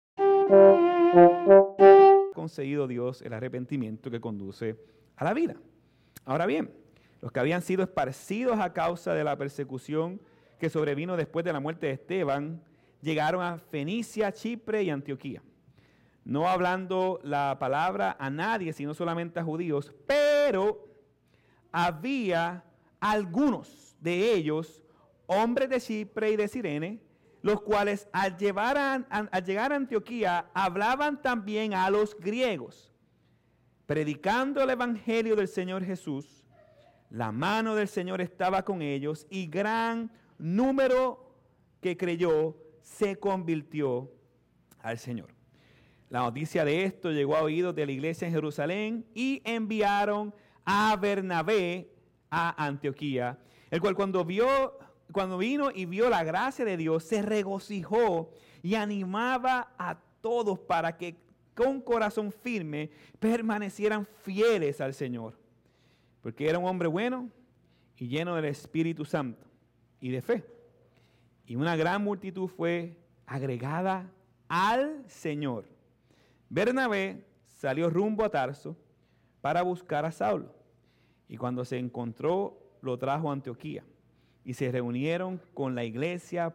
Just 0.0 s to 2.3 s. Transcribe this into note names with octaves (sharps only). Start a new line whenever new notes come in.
G4
G3 F4
F3
G3
G3 G4